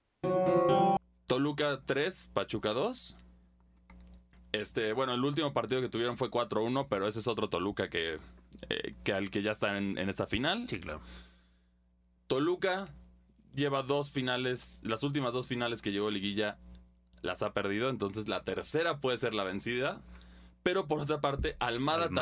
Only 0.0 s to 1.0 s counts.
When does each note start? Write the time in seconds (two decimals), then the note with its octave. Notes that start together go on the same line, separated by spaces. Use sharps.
0.24 F#3
0.46 F3
0.69 G3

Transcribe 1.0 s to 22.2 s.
Toluca 3, Pachuca 2. Este, bueno, el último partido que tuvieron fue 4-1, pero ese es otro Toluca que, eh, que al que ya está en, en esta final. Sí, claro. Toluca lleva dos finales, las últimas dos finales que llegó liguilla las ha perdido, entonces la tercera puede ser la vencida. Pero por otra parte, Almada, Almada.